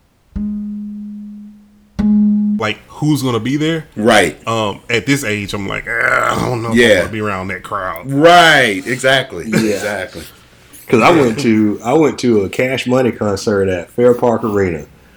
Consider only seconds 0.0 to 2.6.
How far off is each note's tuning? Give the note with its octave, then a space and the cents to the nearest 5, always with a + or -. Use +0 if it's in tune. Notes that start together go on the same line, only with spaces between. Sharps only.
G#3 +0
G#3 +10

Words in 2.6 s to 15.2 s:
Like, who's gonna be there? right, Um, at this age, I'm like, "Ah, I don't know. If Yeah. I to be around that crowd. right, exactly, exactly. because I went to I went to a Cash Money concert at Fair Park Arena,